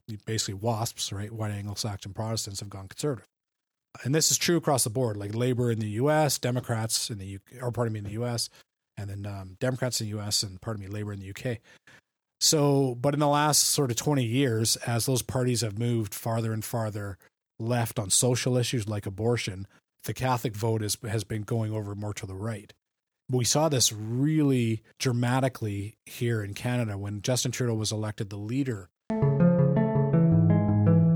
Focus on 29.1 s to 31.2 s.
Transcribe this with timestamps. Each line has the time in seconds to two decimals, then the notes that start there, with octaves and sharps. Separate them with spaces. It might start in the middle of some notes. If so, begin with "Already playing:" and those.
Already playing: A3
29.22 C#3
29.40 F3
29.59 C#3
29.76 A3
29.95 C#3
30.13 E3
30.32 G#2
30.50 G#3
30.68 G#2
30.87 E3